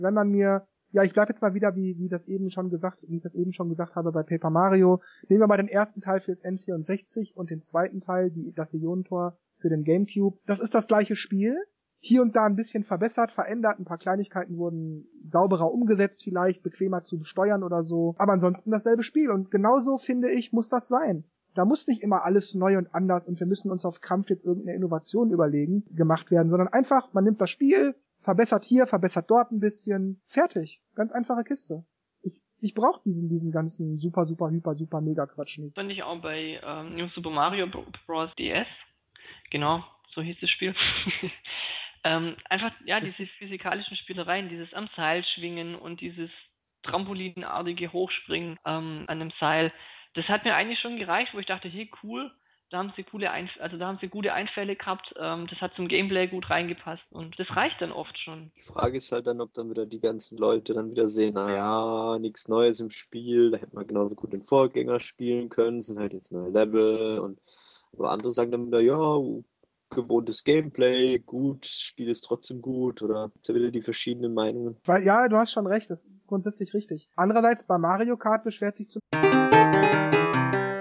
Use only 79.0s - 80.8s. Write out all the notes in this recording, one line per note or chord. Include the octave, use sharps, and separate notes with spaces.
D#3
G4
C4
D#3 A4
G3
G#4
D#3
E3 G#4
C3
G3